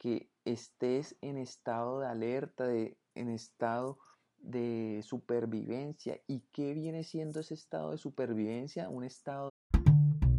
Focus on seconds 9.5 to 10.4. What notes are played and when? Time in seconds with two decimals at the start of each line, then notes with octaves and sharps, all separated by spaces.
9.74 F4
9.86 D3
10.22 B1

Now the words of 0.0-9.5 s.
que estés en estado de alerta, de, en estado de supervivencia. ¿Y qué viene siendo ese estado de supervivencia? Un estado